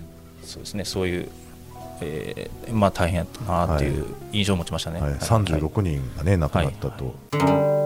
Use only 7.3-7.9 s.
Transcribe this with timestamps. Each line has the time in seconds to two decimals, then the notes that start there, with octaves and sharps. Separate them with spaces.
7.32 D3
7.40 F#2
7.47 G3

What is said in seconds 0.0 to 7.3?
そうですね、そういう、えーまあ、大変やったなっていう印象を持ちましたね。はい、はい。36人がね亡くなったとうい